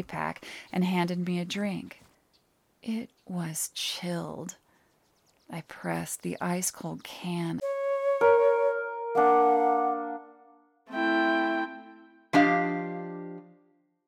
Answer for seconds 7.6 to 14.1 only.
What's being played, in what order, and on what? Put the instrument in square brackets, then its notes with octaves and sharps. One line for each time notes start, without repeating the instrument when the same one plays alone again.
[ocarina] C#5
[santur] A#4
[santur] A#3 D4 [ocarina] F#5
[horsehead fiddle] A3 E4 [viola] C4 G5
[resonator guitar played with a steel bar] F3 D4 G4 D#5 F5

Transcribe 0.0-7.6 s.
pack and handed me a drink. It was chilled. I pressed the ice cold can